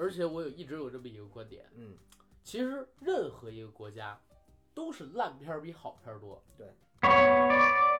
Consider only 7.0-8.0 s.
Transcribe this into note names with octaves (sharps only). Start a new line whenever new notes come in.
B3 C#5
D5